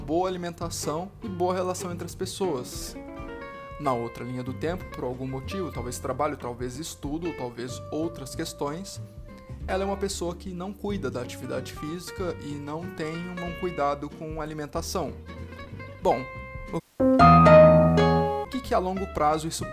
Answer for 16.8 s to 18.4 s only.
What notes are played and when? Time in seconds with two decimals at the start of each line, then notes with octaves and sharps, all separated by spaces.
17.00 C4
17.19 E2 F5 D#6
17.45 D#3 A3 D#5
17.97 G#4 C#5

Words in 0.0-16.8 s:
boa alimentação e boa relação entre as pessoas. Na outra linha do tempo, por algum motivo, talvez trabalho, talvez estudo, talvez outras questões, ela é uma pessoa que não cuida da atividade física e não tem um cuidado com alimentação. Bom, o